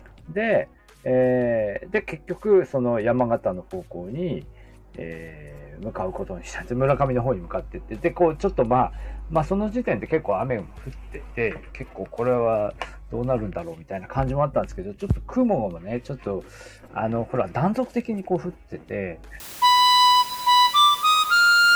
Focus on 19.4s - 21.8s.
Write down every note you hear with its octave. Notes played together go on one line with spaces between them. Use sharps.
B5
B5
D6
D#6
F6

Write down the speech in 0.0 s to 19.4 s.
で、えー、で、結局、その山形の方向に、えー、向かうことにしたんです。村上の方に向かってって、で、こう、ちょっとまあ、まあその時点で結構雨も降ってて、結構これはどうなるんだろうみたいな感じもあったんですけど、ちょっと雲もね、ちょっと、あの、ほら、断続的にこう降ってて、